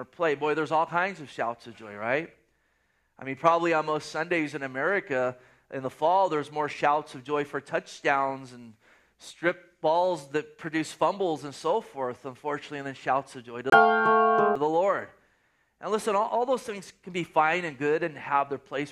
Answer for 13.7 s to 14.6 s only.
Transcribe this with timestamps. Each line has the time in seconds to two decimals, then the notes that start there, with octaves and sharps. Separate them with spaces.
13.72 A3 F5 G5
14.05 A3
14.38 G#3